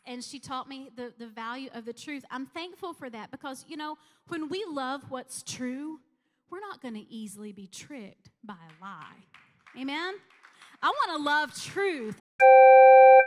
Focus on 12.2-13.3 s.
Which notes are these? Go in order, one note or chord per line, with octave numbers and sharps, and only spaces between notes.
C5 G5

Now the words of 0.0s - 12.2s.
And she taught me the, the value of the truth. I'm thankful for that because, you know, when we love what's true, we're not going to easily be tricked by a lie. Amen? I want to love truth.